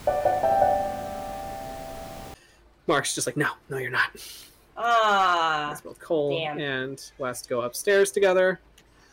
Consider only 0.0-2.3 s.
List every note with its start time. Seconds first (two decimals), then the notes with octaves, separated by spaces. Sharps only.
0.07 D5 F#5
0.25 D5 F#5
0.43 E5 G5
0.61 D5 F#5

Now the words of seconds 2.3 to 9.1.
Mark's just like, no, no, you're not. Ah, As both Cole damn. and West go upstairs together.